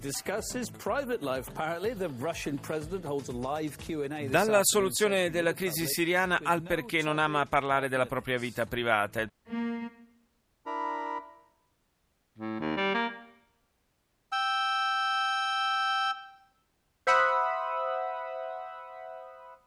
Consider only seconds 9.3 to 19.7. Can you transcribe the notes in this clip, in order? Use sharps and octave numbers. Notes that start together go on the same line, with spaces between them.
A#3
D4 E4 A#4 A#5 B5
A2
D#2
G3
A#3
G5 E6
C5 E5 F#5 B5 D#6 E6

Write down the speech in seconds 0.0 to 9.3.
discuss his private life. Apparently, the Russian president holds a live Q&A. Dalla soluzione della crisi siriana al perché non ama parlare della propria vita privata. Il